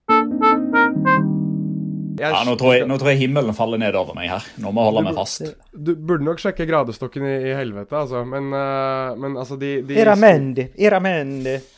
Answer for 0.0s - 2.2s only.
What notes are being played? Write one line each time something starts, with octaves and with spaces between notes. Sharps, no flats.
A#3 D4 A4
C4 D#4
A4
C4 D#4
C4 D#4 A#4
D#3 G3
C5
D#3 G3